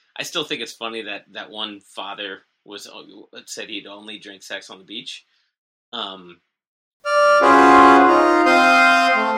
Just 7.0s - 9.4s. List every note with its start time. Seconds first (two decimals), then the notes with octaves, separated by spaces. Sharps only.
7.06 D5 F6
7.42 C#4 F4 F#4 G#4 B4 C5
8.08 D#4 F4 A#5
8.46 C4 C5 F5 C6 D#6 G6
9.16 A3